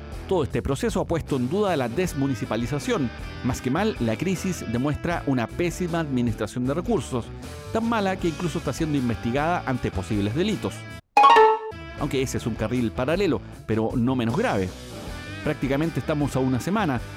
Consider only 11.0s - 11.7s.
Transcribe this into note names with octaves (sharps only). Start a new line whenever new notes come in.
G#5
C#6
A#5
A4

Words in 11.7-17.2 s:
Aunque ese es un carril paralelo, pero no menos grave. Prácticamente estamos a una semana